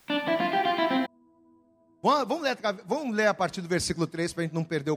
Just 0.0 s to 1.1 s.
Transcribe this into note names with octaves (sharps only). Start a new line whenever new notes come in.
D4
E4
F4
G4
F4
E4
C4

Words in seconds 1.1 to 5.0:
Vamos ler, vamos ler a partir do versículo 3 para a gente não perder o